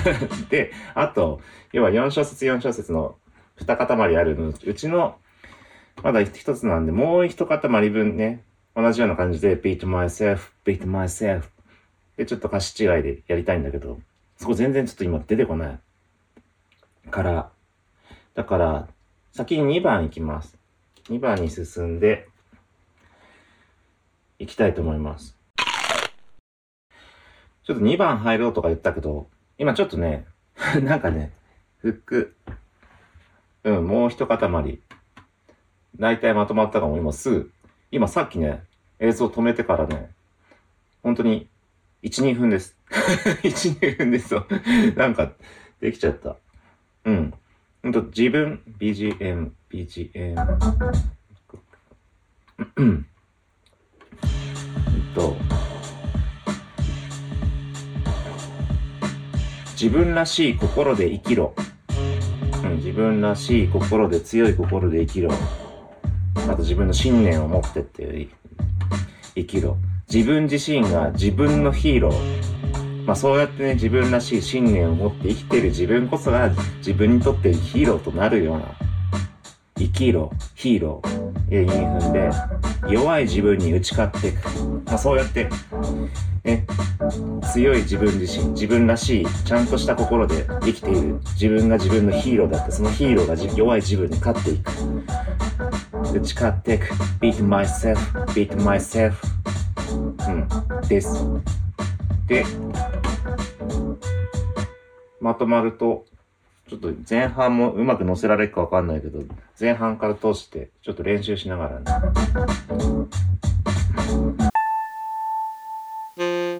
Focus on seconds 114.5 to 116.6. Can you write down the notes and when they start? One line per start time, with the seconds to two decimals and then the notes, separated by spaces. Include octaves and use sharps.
114.55 A5
116.19 F3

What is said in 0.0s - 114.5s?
で、あと、要は4小節4小節の 2塊あるのうちの、まだ一つなんで、もう一塊分ね、同じような感じで、beat myself, beat myself. で、ちょっと歌詞違いでやりたいんだけど、そこ全然ちょっと今出てこない。から、だから、先に2番行きます。2番に進んで、行きたいと思います。ちょっと2番入ろうとか言ったけど、今ちょっとね、なんかね、フック、うん、もう一塊。大体まとまったかも、今すぐ。今さっきね、映像止めてからね、本当に、1、2分です。1、2分ですよ。なんか、できちゃった。うん。ほんと、自分、BGM、BGM。うん。えっと、自分らしい心で生きろ。うん、自分らしい心で強い心で生きろ。あと自分の信念を持ってって生きろ。自分自身が自分のヒーロー。まあそうやってね、自分らしい信念を持って生きてる自分こそが自分にとってヒーローとなるような生きろ、ヒーロー。え、意味踏んで、弱い自分に打ち勝っていく。まあそうやって、ね、強い自分自身、自分らしい、ちゃんとした心で生きている。自分が自分のヒーローだって、そのヒーローが弱い自分に勝っていく。打ち勝っていく。beat myself, beat myself. うん、です。で、まとまると、ちょっと前半もうまく乗せられるかわかんないけど、前半から通して、ちょっと練習しながらね。